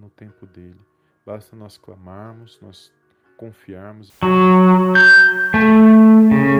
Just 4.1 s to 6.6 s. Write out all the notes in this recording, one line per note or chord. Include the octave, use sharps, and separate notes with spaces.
F#3
G6
A3
C#3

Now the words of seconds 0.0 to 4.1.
no tempo dele. Basta nós clamarmos, nós confiarmos